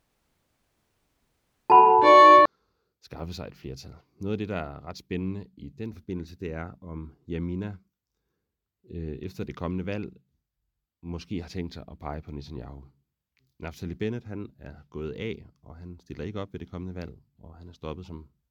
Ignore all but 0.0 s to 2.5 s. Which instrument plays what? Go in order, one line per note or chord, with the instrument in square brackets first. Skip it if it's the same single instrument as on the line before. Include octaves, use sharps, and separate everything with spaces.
[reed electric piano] F#4 A4 F#5 [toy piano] A5 B5
[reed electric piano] D#4 F#4 B4 [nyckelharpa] D5 C#6